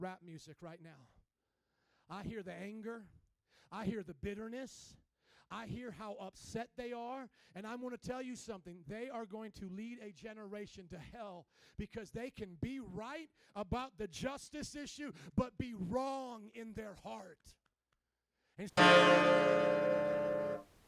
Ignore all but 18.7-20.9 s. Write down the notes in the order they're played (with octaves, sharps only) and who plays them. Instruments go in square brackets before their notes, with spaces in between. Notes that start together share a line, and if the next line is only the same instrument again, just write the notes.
[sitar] G#2 D3 F3